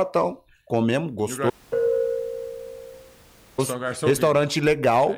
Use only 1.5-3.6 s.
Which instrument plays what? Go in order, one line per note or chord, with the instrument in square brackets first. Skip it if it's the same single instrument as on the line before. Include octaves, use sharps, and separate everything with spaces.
[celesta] A#4 C5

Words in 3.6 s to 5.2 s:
garçom, garçom Restaurante legal.